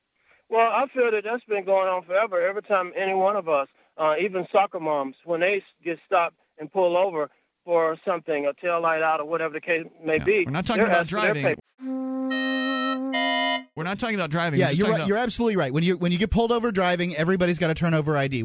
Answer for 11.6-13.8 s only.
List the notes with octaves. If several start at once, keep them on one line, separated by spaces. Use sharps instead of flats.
C4
D#5 E6
D#5 F5 B5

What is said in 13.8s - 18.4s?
We're not talking about driving. Yeah, you're right, about- you're absolutely right. When you when you get pulled over driving, everybody's got to turn over ID.